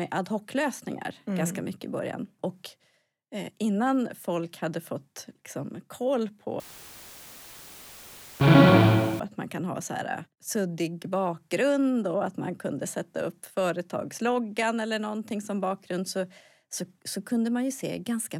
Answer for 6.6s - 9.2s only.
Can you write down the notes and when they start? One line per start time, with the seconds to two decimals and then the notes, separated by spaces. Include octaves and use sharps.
8.41 C#3
8.48 E3
8.55 C#4
8.62 F#3
8.69 A2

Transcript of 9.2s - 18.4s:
att man kan ha så här suddig bakgrund och att man kunde sätta upp företagsloggan eller någonting som bakgrund så, så, så kunde man ju se ganska